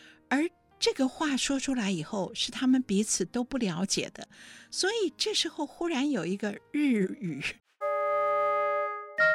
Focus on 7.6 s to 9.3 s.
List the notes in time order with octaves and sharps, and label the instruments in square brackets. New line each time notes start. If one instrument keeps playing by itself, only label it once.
[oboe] G#4 [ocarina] D5
[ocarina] D#5 [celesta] F6 A#6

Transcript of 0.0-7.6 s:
而。”这个话说出来以后，是他们彼此都不了解的，所以这时候忽然有一个日语，